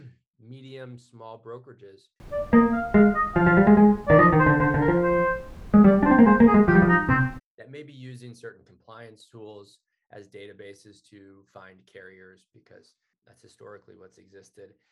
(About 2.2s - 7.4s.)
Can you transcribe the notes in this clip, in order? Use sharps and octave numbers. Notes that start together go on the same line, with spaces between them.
D5
A#3 D#5
F5
G#3 F5
D#5
F3 F5
F3
G3
G#3
G#3
D#3 D5
F3 D#5
D#3
C5
D3
D3 C5
D3
A#4
F3
C5
G#3
G3 D5
D4
C5
C4
A#3
G#3 C5
A#3
G#4
G#3
F3 G4
G3
F3
D#4
C3 C4